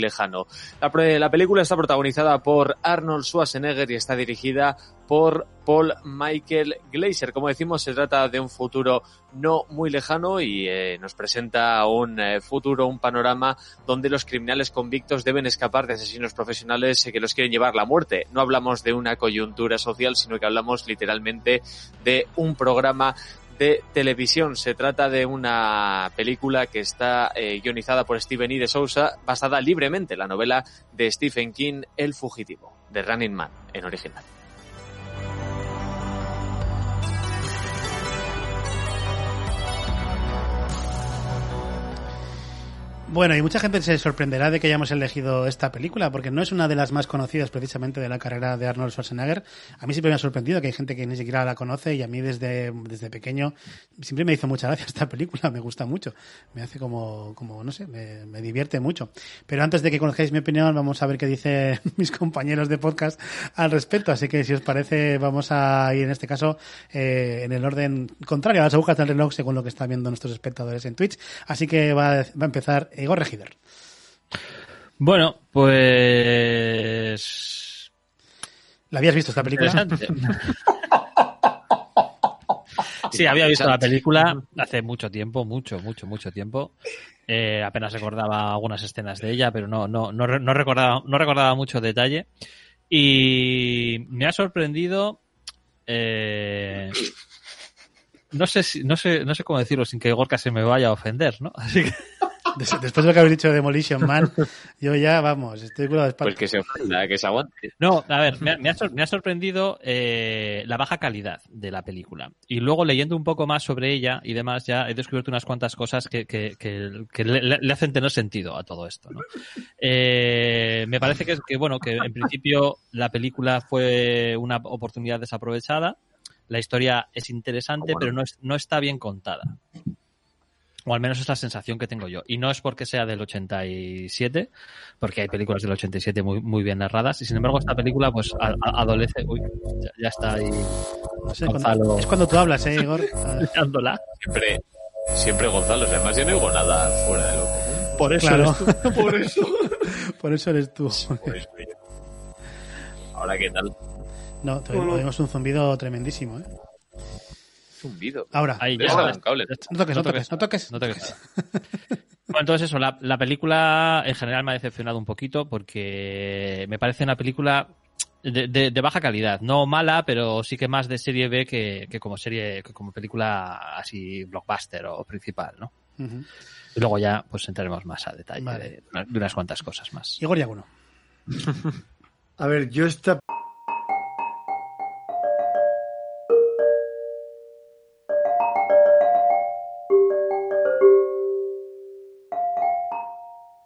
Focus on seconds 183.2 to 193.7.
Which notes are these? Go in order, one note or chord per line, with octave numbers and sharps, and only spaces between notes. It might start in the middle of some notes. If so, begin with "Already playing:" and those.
A#5
A#5
G5
A#5
G5
G5
F5
D5
F5
D5
A#4
D5
D5
F5
A#5
G5
D5
D5
F5
F5
G5
G4
D5
G5
D5
C5
G4
F5
F5
G5
A#5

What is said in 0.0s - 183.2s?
lejano. La, la película está protagonizada por Arnold Schwarzenegger y está dirigida por Paul Michael Glazer. Como decimos, se trata de un futuro no muy lejano y eh, nos presenta un eh, futuro, un panorama donde los criminales convictos deben escapar de asesinos profesionales que los quieren llevar la muerte. No hablamos de una coyuntura social, sino que hablamos literalmente de un programa de televisión. Se trata de una película que está eh, guionizada por Steven E. de Sousa, basada libremente en la novela de Stephen King, El Fugitivo, de Running Man, en original. Bueno, y mucha gente se sorprenderá de que hayamos elegido esta película, porque no es una de las más conocidas precisamente de la carrera de Arnold Schwarzenegger. A mí siempre me ha sorprendido que hay gente que ni siquiera la conoce y a mí desde, desde pequeño siempre me hizo mucha gracia esta película, me gusta mucho. Me hace como, como no sé, me, divierte mucho. Pero antes de que conozcáis mi opinión, vamos a ver qué dicen mis compañeros de podcast al respecto. Así que si os parece, vamos a ir en este caso eh, en el orden contrario a las agujas del reloj según lo que están viendo nuestros espectadores en Twitch. Así que va, va a empezar Igor Regidor. Bueno, pues. ¿La habías visto esta película? sí, había visto la película hace mucho tiempo, mucho, mucho, mucho tiempo. Eh, apenas recordaba algunas escenas de ella, pero no, no, no, no, recordaba, no recordaba mucho detalle. Y me ha sorprendido. Eh, no sé si, no sé, no sé cómo decirlo sin que Gorka se me vaya a ofender, ¿no? Así que Después de lo que habéis dicho de Demolition Man, yo ya, vamos, estoy con la espalda. Pues que se ofenda, que se aguante. No, a ver, me ha, me ha, me ha sorprendido eh, la baja calidad de la película. Y luego leyendo un poco más sobre ella y demás, ya he descubierto unas cuantas cosas que, que, que, que le, le, hacen tener sentido a todo esto. ¿no? Eh, me parece que, que, bueno, que en principio la película fue una oportunidad desaprovechada. La historia es interesante, bueno. pero no, es, no está bien contada. O al menos es la sensación que tengo yo. Y no es porque sea del 87, porque hay películas del 87 muy, muy bien narradas. Y sin embargo, esta película, pues, a, a, adolece. Uy, ya, ya está ahí. No sé, cuando, es cuando tú hablas, ¿eh, Igor? Dándola. Siempre, siempre Gonzalo. Además, yo no digo nada fuera de lo común. Por eso claro. eres tú. Por eso. Por eso eres tú. Ahora, ¿qué tal? No, tuvimos un zumbido tremendísimo, ¿eh? Zumbido. Ahora, Ahí, ya. No, toques, no, toques, no toques, no toques. bueno, entonces eso, la, la, película en general me ha decepcionado un poquito porque me parece una película de, de, de, baja calidad, no mala, pero sí que más de serie B que, que como serie, que como película así blockbuster o principal, ¿no? Uh -huh. Y luego ya pues entraremos más a detalle vale. de, de, unas cuantas cosas más. Igor Yaguno. A ver, yo esta